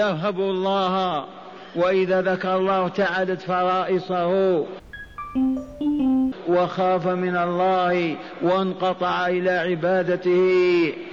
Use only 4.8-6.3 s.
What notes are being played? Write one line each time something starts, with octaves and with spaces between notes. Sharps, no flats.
G#6
D6
C4
D5
D4
C4